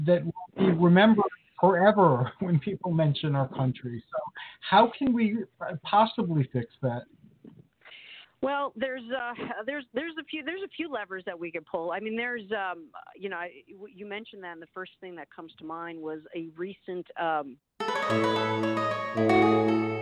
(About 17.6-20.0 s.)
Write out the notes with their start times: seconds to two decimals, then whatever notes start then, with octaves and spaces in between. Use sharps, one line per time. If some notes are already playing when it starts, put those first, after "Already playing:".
17.80 A4
17.88 B4
17.95 C#5
18.02 D#5
18.10 A2 C#5 E5
18.24 B4
18.36 A4
18.63 C#5
18.77 D#5
18.91 C#5
19.16 A2 E4
19.29 F#4
19.42 G#4
19.68 A4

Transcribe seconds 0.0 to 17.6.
that will be remembered forever when people mention our country. So, how can we possibly fix that? Well, there's uh, there's there's a few there's a few levers that we could pull. I mean, there's um, you know you mentioned that, and the first thing that comes to mind was a recent um,